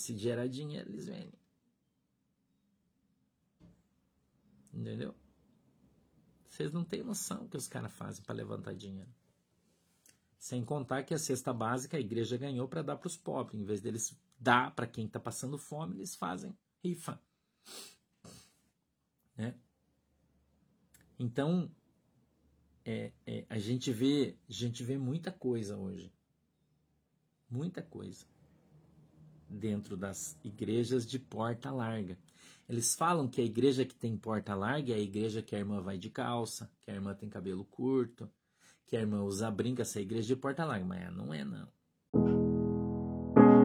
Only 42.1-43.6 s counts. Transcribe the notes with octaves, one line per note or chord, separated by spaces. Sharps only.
E2 B2 G#3
B2 G#3 C#4 G#4